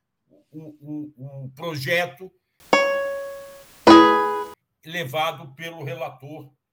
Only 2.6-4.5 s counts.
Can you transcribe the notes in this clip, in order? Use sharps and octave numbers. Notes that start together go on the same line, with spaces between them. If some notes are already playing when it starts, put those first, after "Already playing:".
C#5
A2 G#4 B4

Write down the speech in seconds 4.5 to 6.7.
levado pelo relator